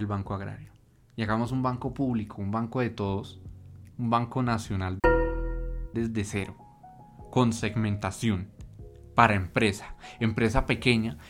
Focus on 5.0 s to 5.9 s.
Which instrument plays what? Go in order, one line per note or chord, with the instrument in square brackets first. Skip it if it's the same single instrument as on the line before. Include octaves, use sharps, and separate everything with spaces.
[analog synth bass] E1 [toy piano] E4 B4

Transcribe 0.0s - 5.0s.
el Banco Agrario. Y hagamos un banco público, un banco de todos, un banco nacional